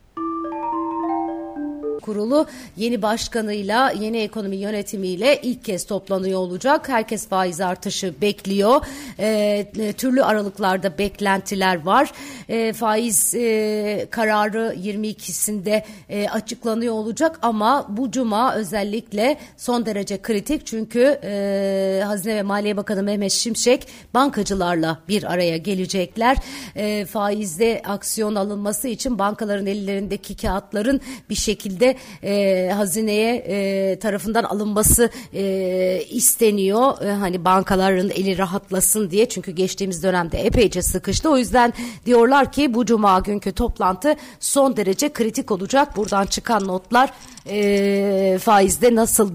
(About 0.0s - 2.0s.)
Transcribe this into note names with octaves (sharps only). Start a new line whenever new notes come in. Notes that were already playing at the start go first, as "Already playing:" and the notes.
E4 D6
D5
A5
A#5
E4 C6
A#5
E4 F5
G5
D5
D4
A4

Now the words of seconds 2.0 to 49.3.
Kurulu yeni başkanıyla, yeni ekonomi yönetimiyle ilk kez toplanıyor olacak. Herkes faiz artışı bekliyor. E, e türlü aralıklarda beklentiler var. E, faiz e, kararı 22'sinde e, açıklanıyor olacak ama bu cuma özellikle son derece kritik çünkü e, Hazine ve Maliye Bakanı Mehmet Şimşek bankacılarla bir araya gelecek getirecekler. E, faizde aksiyon alınması için bankaların ellerindeki kağıtların bir şekilde e, hazineye e, tarafından alınması e, isteniyor. E, hani bankaların eli rahatlasın diye çünkü geçtiğimiz dönemde epeyce sıkıştı. O yüzden diyorlar ki bu cuma günkü toplantı son derece kritik olacak. Buradan çıkan notlar e, faizde nasıl